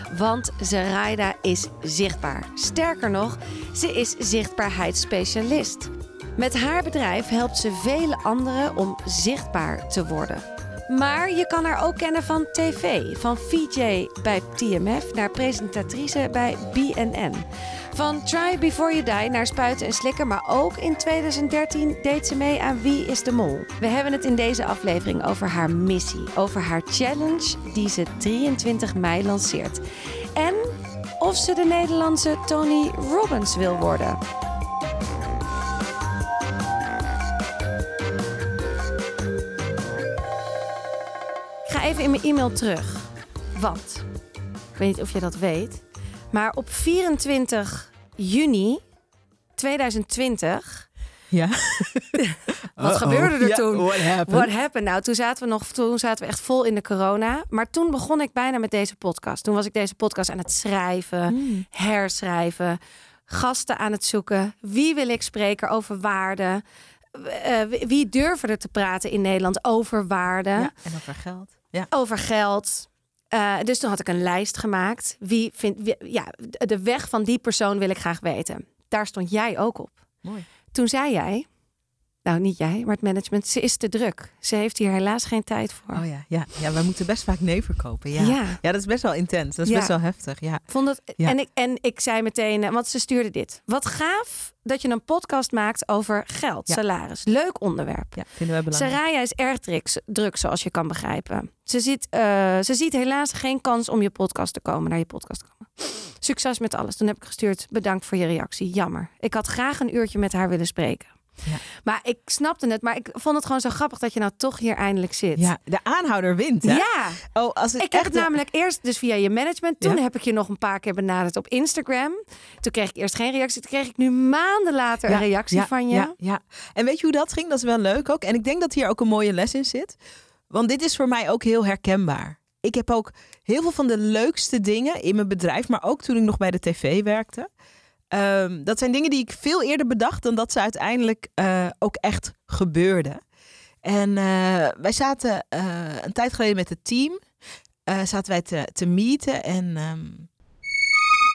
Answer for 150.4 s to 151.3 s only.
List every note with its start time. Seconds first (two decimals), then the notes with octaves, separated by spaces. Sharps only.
150.62 C#7
150.92 D#6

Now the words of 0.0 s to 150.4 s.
Want Zaraida is zichtbaar. Sterker nog, ze is zichtbaarheidsspecialist. Met haar bedrijf helpt ze vele anderen om zichtbaar te worden. Maar je kan haar ook kennen van tv. Van VJ bij TMF naar presentatrice bij BNN. Van Try Before You Die naar Spuiten en Slikken. Maar ook in 2013 deed ze mee aan Wie is de Mol. We hebben het in deze aflevering over haar missie. Over haar challenge die ze 23 mei lanceert. En of ze de Nederlandse Tony Robbins wil worden. Even in mijn e-mail terug. Want, ik weet niet of je dat weet, maar op 24 juni 2020. Ja. Wat gebeurde er Ja, toen? what happened? What happened? Nou, toen zaten we nog, toen zaten we echt vol in de corona. Maar toen begon ik bijna met deze podcast. Toen was ik deze podcast aan het schrijven, Hmm. herschrijven, gasten aan het zoeken. Wie wil ik spreken over waarde? Eh, wie- durven er te praten in Nederland over waarde? Ja, en over geld. Ja. over geld. Eh, dus toen had ik een lijst gemaakt. Wie vindt, wie- ja, de weg van die persoon wil ik graag weten. Daar stond jij ook op. Mooi. Toen zei jij, nou niet jij, maar het management, ze is te druk. Ze heeft hier helaas geen tijd voor. Oh ja, ja. ja, wij moeten best vaak nee verkopen. Ja. Ja. ja. dat is best wel intens. Dat is Ja. best wel heftig. Ja. Vond het, Ja. en, ik, en ik zei meteen, eh, want ze stuurde dit. Wat gaaf dat je een podcast maakt over geld, Ja. salaris. Leuk onderwerp. ja, vinden we belangrijk. Saraya is erg druk, zoals je kan begrijpen. Ze ziet, eh, ze ziet helaas geen kans om je podcast te komen, naar je podcast te komen. Succes met alles. Toen heb ik gestuurd. Bedankt voor je reactie. Jammer. Ik had graag een uurtje met haar willen spreken. Ja. Maar ik snapte het. Maar ik vond het gewoon zo grappig dat je nou toch hier eindelijk zit. Ja, de aanhouder wint. Hè? Ja. Oh, als het Ik heb echt het namelijk eerst dus via je management. Toen Ja. heb ik je nog een paar keer benaderd op Instagram. Toen kreeg ik eerst geen reactie. Toen kreeg ik nu maanden later een reactie van je. Ja, ja. En weet je hoe dat ging? Dat is wel leuk ook. En ik denk dat hier ook een mooie les in zit. Want dit is voor mij ook heel herkenbaar. Ik heb ook heel veel van de leukste dingen in mijn bedrijf, maar ook toen ik nog bij de tv werkte. Ehm, dat zijn dingen die ik veel eerder bedacht dan dat ze uiteindelijk eh, ook echt gebeurden. En eh, wij zaten eh, een tijd geleden met het team, zaten wij te, te meeten en ehm,